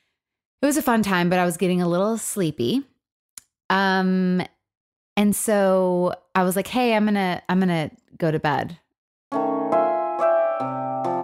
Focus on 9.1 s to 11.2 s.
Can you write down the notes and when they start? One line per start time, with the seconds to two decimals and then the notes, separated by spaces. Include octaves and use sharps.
9.32 D#3 A3 C#4
9.72 F4 E5 G#5 C6
10.19 C#5 D5 E5 G5
10.60 C3
11.04 F3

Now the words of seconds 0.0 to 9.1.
It was a fun time, but I was getting a little sleepy. Um, and so I was like, "Hey, I'm gonna, I'm gonna go to bed,